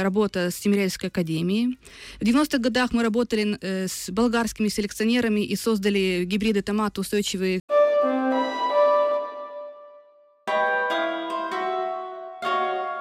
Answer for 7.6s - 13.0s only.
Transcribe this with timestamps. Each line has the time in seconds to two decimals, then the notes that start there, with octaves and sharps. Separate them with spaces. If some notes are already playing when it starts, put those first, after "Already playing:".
7.70 D5
8.03 C4
8.34 B5
8.73 D5
10.47 B4 C#5 D#5 G5
10.90 E4 F5 D#6
11.30 C5
11.51 F#4 E5
12.42 F#4 C#5 D#5 F5